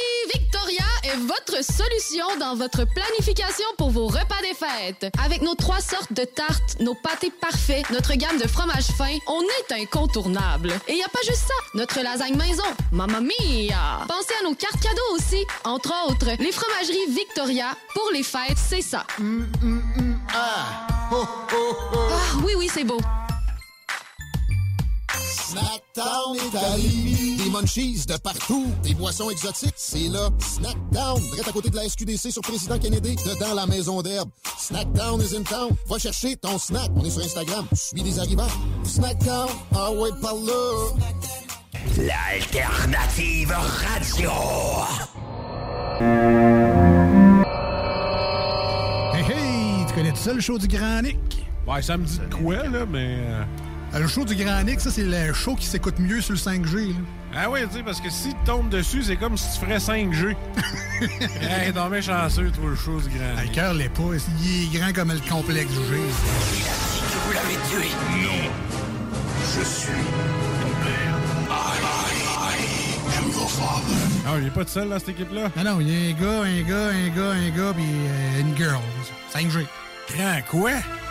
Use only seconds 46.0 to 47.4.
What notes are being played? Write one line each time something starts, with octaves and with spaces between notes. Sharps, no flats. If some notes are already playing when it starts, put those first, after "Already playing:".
Already playing: A#2
F2
G3